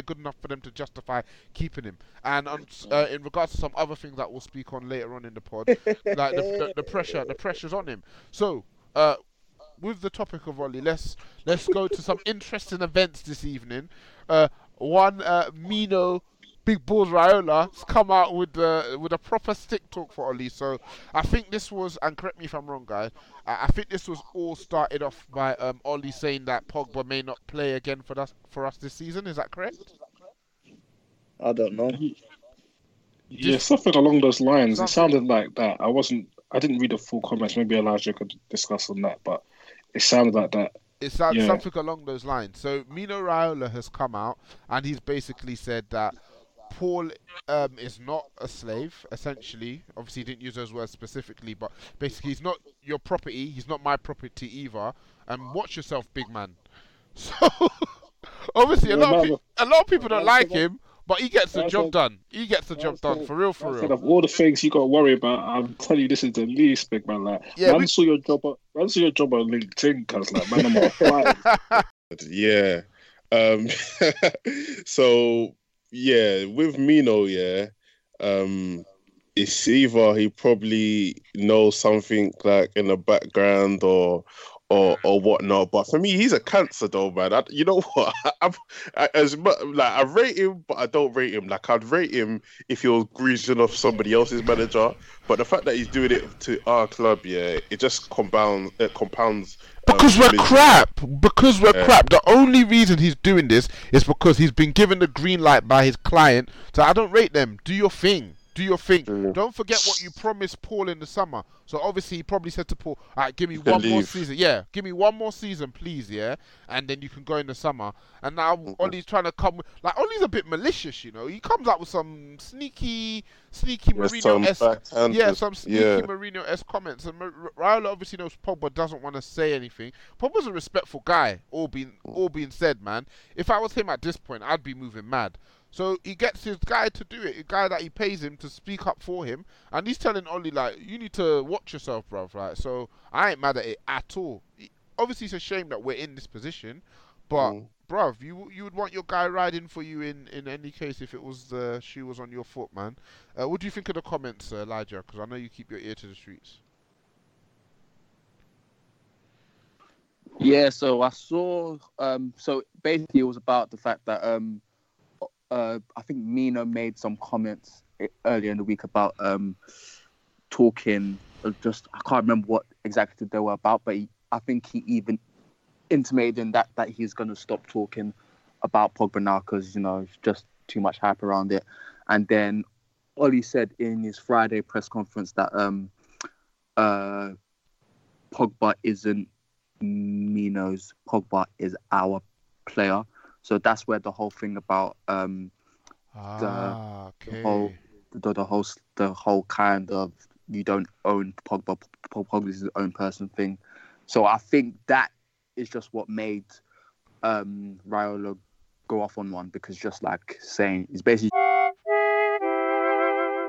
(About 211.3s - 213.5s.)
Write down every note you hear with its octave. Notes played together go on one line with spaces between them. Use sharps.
G4 F5 F#5 C#6
G#4 E5
E4 G4 C5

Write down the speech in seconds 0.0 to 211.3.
good enough for them to justify keeping him. And on, uh, in regards to some other things that we'll speak on later on in the pod, like the, the, the pressure, the pressure's on him. So, uh, with the topic of Ollie, let's let's go to some interesting events this evening. Uh, one, uh, Mino Big Balls Raiola has come out with uh, with a proper stick talk for Oli. So I think this was, and correct me if I'm wrong, guys. I, I think this was all started off by um, Oli saying that Pogba may not play again for us for us this season. Is that correct? I don't know. Yeah, something along those lines. It sounded like that. I wasn't. I didn't read the full comments. Maybe Elijah could discuss on that, but it sounded like that. It's that, Yeah. something along those lines. So Mino Raiola has come out and he's basically said that Paul um, is not a slave. Essentially, obviously, he didn't use those words specifically, but basically, he's not your property. He's not my property either. And watch yourself, big man. So obviously, a lot of pe- a lot of people don't like him, but he gets the job done. He gets the job done for real, for I said real. of all the things you got to worry about, I'm telling you, this is the least, big man. Like, Yeah, man we- saw your job. On, man saw your job on LinkedIn, cause like, man, I'm applying. Yeah. Um so yeah, with Mino, yeah, um it's either he probably knows something like in the background or or or whatnot. But for me, he's a cancer though, man. I, you know what? I'm, I, as much like I rate him, but I don't rate him. Like I'd rate him if he was greasing off somebody else's manager. But the fact that he's doing it to our club, yeah, it just compounds. It compounds. Because we're crap. Because we're Yeah. crap. The only reason he's doing this is because he's been given the green light by his client. So I don't rate them. Do your thing. Do your thing. Mm. Don't forget what you promised Paul in the summer. So obviously he probably said to Paul, "All right, give me one more season. Yeah, give me one more season, please. Yeah, and then you can go in the summer." And now Mm-hmm. Ollie's trying to come with, like Ollie's a bit malicious, you know. He comes out with some sneaky, sneaky Mourinho esque, yeah, some sneaky yeah. Mourinho esque comments. And Mar- Raiola obviously knows Pogba doesn't want to say anything. Pogba's a respectful guy. All being all being said, man. If I was him at this point, I'd be moving mad. So he gets his guy to do it, a guy that he pays him to speak up for him, and he's telling Ollie like, "You need to watch yourself, bruv." Right? So I ain't mad at it at all. Obviously, it's a shame that we're in this position, but Mm. bruv, you you would want your guy riding for you in in any case if it was the shoe was on your foot, man. Uh, what do you think of the comments, uh, Elijah? Because I know you keep your ear to the streets. Yeah, so I saw. Um, so basically, it was about the fact that um, uh, I think Mino made some comments earlier in the week about um, talking. uh, Just I can't remember what exactly they were about, but he, I think he even intimated that that he's going to stop talking about Pogba now because you know just too much hype around it. And then Ollie said in his Friday press conference that um, uh, Pogba isn't Mino's Pogba is our player. So that's where the whole thing about um Ah, okay. whole the, the whole the whole kind of you don't own Pogba, Pogba is his own person thing. So I think that is just what made um Raiola go off on one because just like saying he's basically